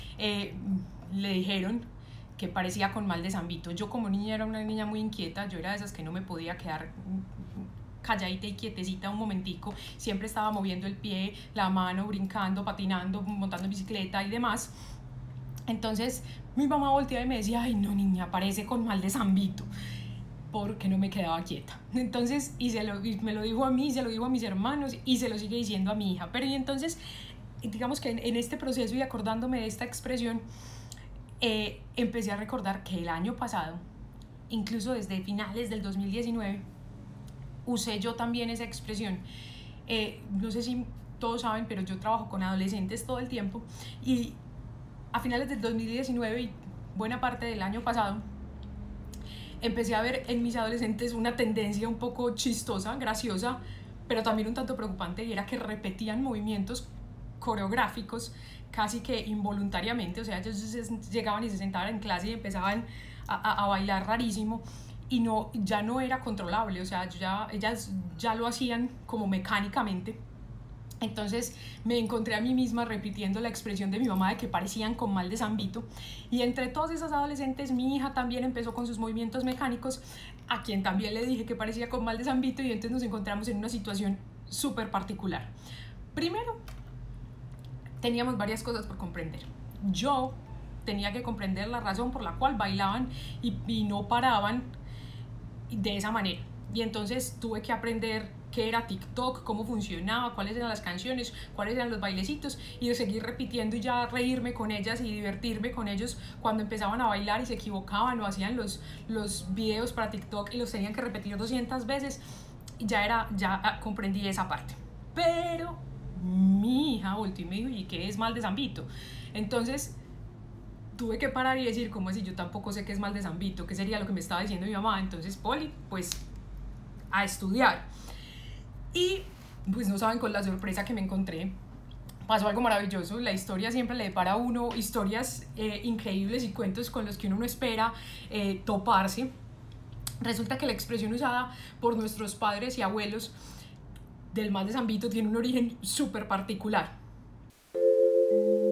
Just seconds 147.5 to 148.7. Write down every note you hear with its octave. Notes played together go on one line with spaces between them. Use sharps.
F4 A4 C5
F4
G#3